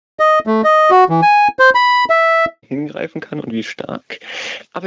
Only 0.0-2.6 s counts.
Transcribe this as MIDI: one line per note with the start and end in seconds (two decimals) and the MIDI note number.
0.20 0.39 75
0.47 0.62 57
0.64 0.90 75
0.91 1.04 66
1.09 1.21 52
1.22 1.48 80
1.59 1.70 72
1.75 2.05 83
2.10 2.45 76